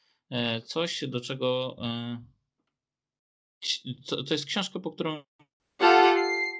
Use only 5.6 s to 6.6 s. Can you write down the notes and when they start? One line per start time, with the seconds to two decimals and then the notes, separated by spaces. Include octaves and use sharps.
5.81 F4 G4 A4 F#5
6.18 C7